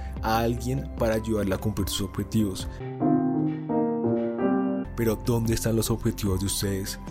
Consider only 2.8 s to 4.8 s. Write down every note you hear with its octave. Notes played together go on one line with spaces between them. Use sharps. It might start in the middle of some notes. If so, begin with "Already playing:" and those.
Already playing: C3
D#3 C4 F4
D#3
A#3 D#4
A#2
G3 C4 G4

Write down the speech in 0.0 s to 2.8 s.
a alguien para ayudarle a cumplir sus objetivos.